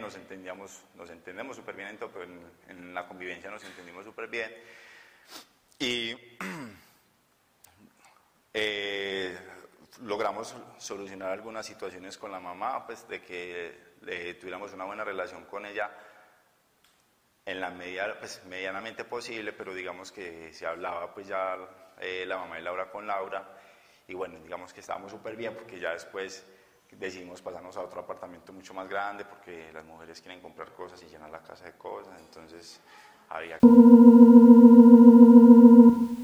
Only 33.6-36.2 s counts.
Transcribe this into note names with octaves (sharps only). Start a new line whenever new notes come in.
A#3 B3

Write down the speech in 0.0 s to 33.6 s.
nos entendíamos, nos entendemos súper bien, en pero en, la convivencia nos entendimos súper bien. Y eh, logramos solucionar algunas situaciones con la mamá, pues de que tuviéramos una buena relación con ella en la medida, pues medianamente posible, pero digamos que se hablaba pues ya eh, la mamá y Laura con Laura y bueno, digamos que estábamos súper bien porque ya después decidimos pasarnos a otro apartamento mucho más grande porque las mujeres quieren comprar cosas y llenar la casa de cosas, entonces había